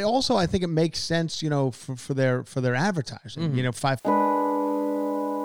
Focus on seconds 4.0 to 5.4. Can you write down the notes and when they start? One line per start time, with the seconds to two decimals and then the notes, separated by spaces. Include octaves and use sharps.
4.05 G#3 D4 B4